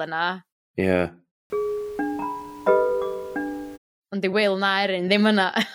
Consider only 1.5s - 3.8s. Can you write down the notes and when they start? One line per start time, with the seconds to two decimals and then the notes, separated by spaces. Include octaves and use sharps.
1.52 G#4
1.99 D4
2.19 A#5 B5
2.66 G4 A4 B4 D#5 B5
3.02 D6
3.36 D4